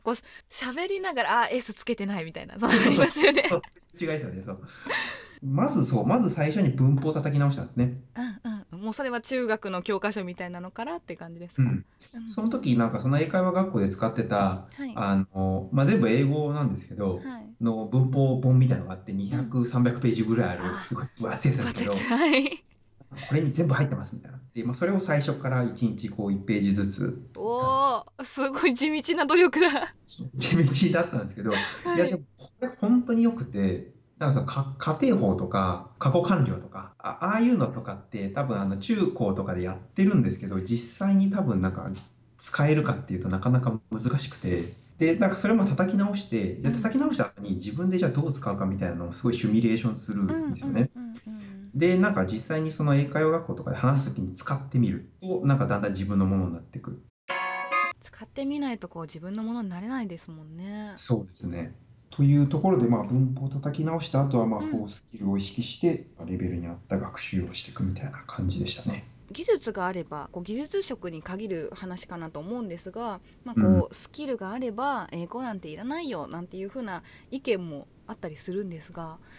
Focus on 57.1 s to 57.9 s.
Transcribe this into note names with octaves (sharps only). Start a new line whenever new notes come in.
F#3 B3 F4 C#5
F4 C#5 D#6